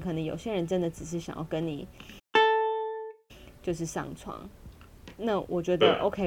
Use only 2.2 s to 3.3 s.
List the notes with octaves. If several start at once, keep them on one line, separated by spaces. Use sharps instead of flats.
A4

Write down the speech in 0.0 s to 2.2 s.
可能有些人真的只是想要跟你